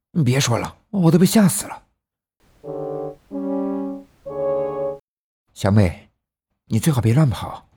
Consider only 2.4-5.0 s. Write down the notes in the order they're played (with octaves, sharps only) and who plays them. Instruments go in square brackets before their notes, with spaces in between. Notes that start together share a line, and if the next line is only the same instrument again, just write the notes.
[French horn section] D3 D#3 G4 A4 C#5
G3 C#4
D#2 D3 G#4 C#5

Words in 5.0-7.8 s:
小妹，你最好别乱跑。